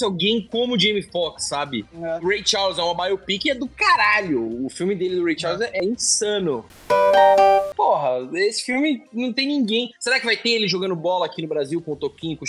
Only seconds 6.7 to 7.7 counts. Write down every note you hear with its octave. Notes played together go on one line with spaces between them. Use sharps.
G3 B4
G5 A#5
G4